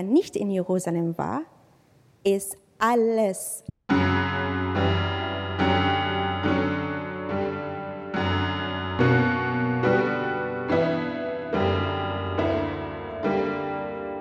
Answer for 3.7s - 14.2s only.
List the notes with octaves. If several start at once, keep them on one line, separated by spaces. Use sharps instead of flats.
F#2 C#3 F#3
F#2 E3 G3
F#2 D3 F#3 C#4 G4
D3 F#3 C#4
G2 D3 G3
F#2 D3 F#3
B2 A#3 C#4 F#4
D3 G3 B3 F#4
G2 E3 B3 E4
F#2 D3 G3 A#3
D2 D3 A#3 E4
D3 G3 A#3